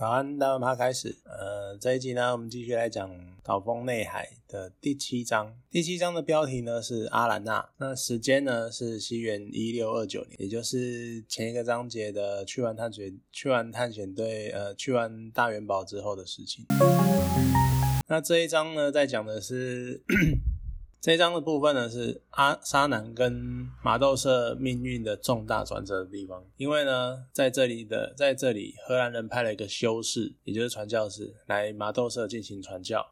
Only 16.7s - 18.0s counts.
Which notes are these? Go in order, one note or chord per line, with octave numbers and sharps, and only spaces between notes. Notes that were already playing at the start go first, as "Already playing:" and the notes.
Already playing: C#3 G#3 F5
F3 C#5
G3 G#5
F2
C3
C2 A#5
C3
G#5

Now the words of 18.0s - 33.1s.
那这一章呢，在讲的是。这一章的部分呢，是阿沙南跟麻豆社命运的重大转折的地方。因为呢，在这里的在这里，荷兰人派了一个修士，也就是传教士，来麻豆社进行传教。